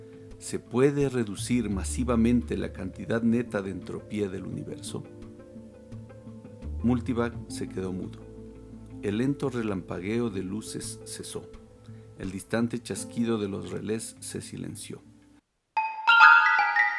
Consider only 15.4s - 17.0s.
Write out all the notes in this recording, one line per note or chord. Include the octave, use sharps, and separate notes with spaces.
A5
A#5 F6 F7 G7
A5 A#5 D#6 F6 F#6 G#6
B6
G#5
A#6 B6